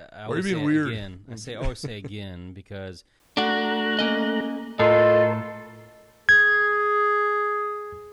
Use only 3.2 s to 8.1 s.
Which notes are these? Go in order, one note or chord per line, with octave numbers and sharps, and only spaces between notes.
A3 D4 F#4 A#5 F#6
A#3 C#4 D#5
A2 F4 A4 A#4 D#5 A5 C6
G#4 G#6